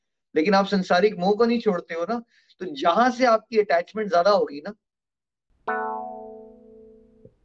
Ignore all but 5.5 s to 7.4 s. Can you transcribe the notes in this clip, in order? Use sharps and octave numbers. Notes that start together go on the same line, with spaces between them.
A3 B3 A4 F#5